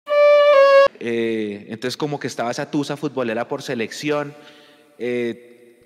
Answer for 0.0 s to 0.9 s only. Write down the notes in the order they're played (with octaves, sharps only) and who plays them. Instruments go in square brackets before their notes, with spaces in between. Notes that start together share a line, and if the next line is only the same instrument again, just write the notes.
[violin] D5
C#5